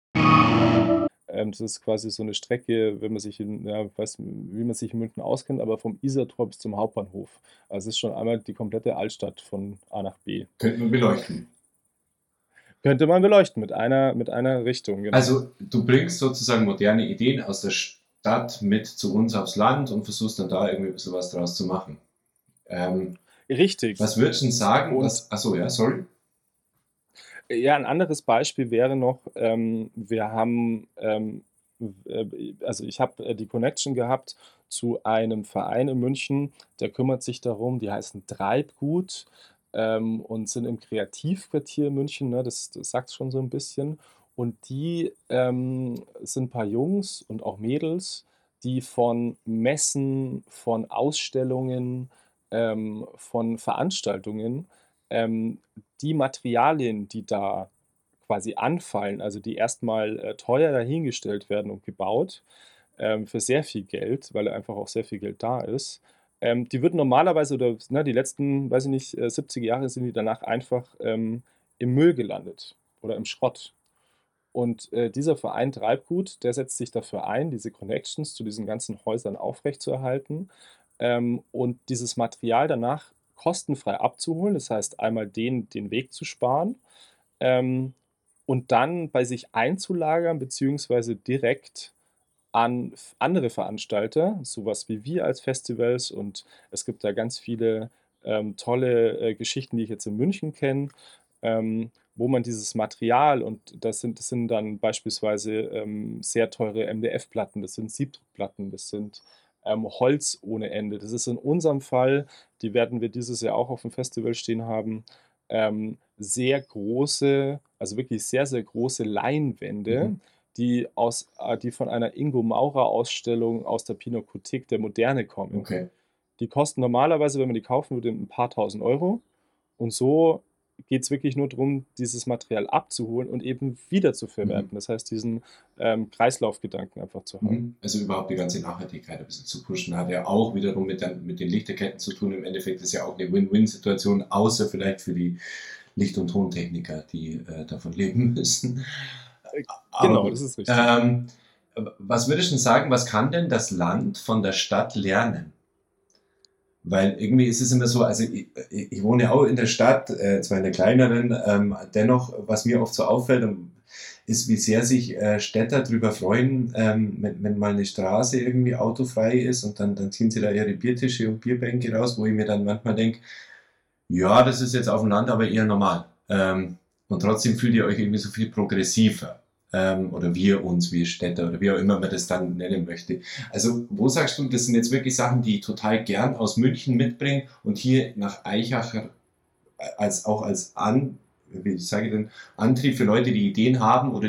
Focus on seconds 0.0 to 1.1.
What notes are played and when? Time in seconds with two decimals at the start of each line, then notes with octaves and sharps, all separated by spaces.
0.15 F#2 A#2 D#3 C#6 D#6
0.51 D4 E4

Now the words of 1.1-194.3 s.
Ähm, das ist quasi so eine Strecke, wenn man sich in, ja, weiß, wie man sich in München auskennt, aber vom Isartor bis zum Hauptbahnhof. Also es ist schon einmal die komplette Altstadt von A nach B. Könnten wir beleuchten. Könnte man beleuchten mit einer, mit einer Richtung. Genau. Also du bringst sozusagen moderne Ideen aus der Stadt mit zu uns aufs Land und versuchst dann da irgendwie ein bisschen was draus zu machen. Ähm, Richtig. Was würdest du denn sagen? Was, achso, ja, sorry. Ja, ein anderes Beispiel wäre noch, ähm, wir haben, ähm, äh, also ich habe äh, die Connection gehabt zu einem Verein in München, der kümmert sich darum, die heißen Treibgut ähm, und sind im Kreativquartier München, ne, das, das sagt schon so ein bisschen. Und die ähm, sind ein paar Jungs und auch Mädels, die von Messen, von Ausstellungen, ähm, von Veranstaltungen ähm, die Materialien, die da quasi anfallen, also die erstmal äh, teuer dahingestellt werden und gebaut, ähm, für sehr viel Geld, weil einfach auch sehr viel Geld da ist, ähm, die würden normalerweise, oder ne, die letzten, weiß ich nicht, 70 äh, Jahre sind die danach einfach ähm, im Müll gelandet oder im Schrott. Und äh, dieser Verein Treibgut, der setzt sich dafür ein, diese Connections zu diesen ganzen Häusern aufrechtzuerhalten ähm, und dieses Material danach kostenfrei abzuholen. Das heißt, einmal den, den Weg zu sparen ähm, und dann bei sich einzulagern, beziehungsweise direkt an andere Veranstalter, sowas wie wir als Festivals. Und es gibt da ganz viele ähm, tolle äh, Geschichten, die ich jetzt in München kenne, ähm, wo man dieses Material und das sind, das sind dann beispielsweise ähm, sehr teure MDF-Platten, das sind Siebdruckplatten, das sind ähm, Holz ohne Ende. Das ist in unserem Fall, die werden wir dieses Jahr auch auf dem Festival stehen haben, ähm, sehr große, also wirklich sehr, sehr große Leinwände. Mhm die, aus, äh, die von einer Ingo Maurer-Ausstellung aus der Pinakothek der Moderne kommen. Okay. Die kosten normalerweise, wenn man die kaufen würde, ein paar tausend Euro. Und so geht es wirklich nur darum, dieses Material abzuholen und eben wieder zu verwerten. Mhm. Das heißt, diesen ähm, Kreislaufgedanken einfach zu haben. Mhm. Also überhaupt die ganze Nachhaltigkeit ein bisschen zu pushen, hat ja auch wiederum mit, der, mit den Lichterketten zu tun. Im Endeffekt ist ja auch eine Win-Win-Situation, außer vielleicht für die Licht- und Tontechniker, die äh, davon leben müssen. Genau, Aber, das ist richtig. Ähm, was würdest du sagen, was kann denn das Land von der Stadt lernen? Weil irgendwie ist es immer so, also ich, ich wohne auch in der Stadt, äh, zwar in der kleineren, ähm, dennoch, was mir oft so auffällt, ist, wie sehr sich äh, Städter darüber freuen, ähm, wenn, wenn mal eine Straße irgendwie autofrei ist und dann, dann ziehen sie da ihre Biertische und Bierbänke raus, wo ich mir dann manchmal denke, ja, das ist jetzt auf dem Land aber eher normal. Ähm, und trotzdem fühlt ihr euch irgendwie so viel progressiver ähm, oder wir uns, wir Städte oder wie auch immer man das dann nennen möchte. Also wo sagst du, das sind jetzt wirklich Sachen, die ich total gern aus München mitbringe und hier nach Eichacher als auch als an wie sage ich denn, Antrieb für Leute, die Ideen haben oder